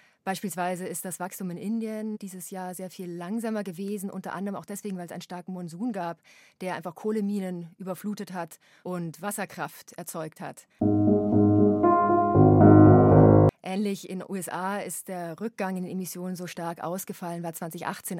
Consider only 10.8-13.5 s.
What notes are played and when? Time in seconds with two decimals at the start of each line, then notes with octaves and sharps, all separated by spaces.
10.81 G#2
11.07 G#3
11.32 G#2
11.58 G#3
11.83 F4
12.09 F4
12.35 G#1
12.60 G#2
12.86 G#1
13.11 G#1